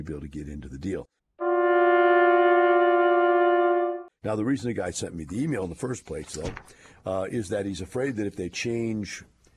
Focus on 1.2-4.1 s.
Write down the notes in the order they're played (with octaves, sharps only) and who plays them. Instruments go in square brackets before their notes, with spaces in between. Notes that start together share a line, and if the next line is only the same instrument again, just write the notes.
[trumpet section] F4 F#4 D5